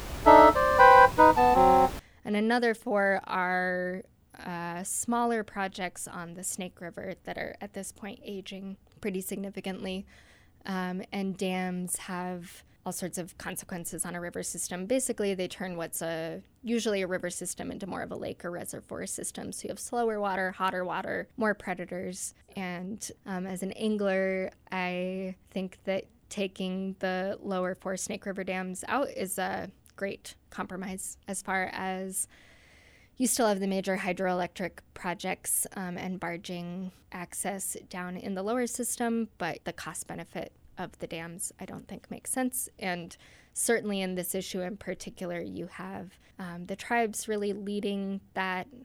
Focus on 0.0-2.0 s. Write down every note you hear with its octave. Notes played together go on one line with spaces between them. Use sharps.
D4 D#4 A4 E5
C5 D5
B4 C5 G5 B5
D#4 B4
B3 A5
F#3 C4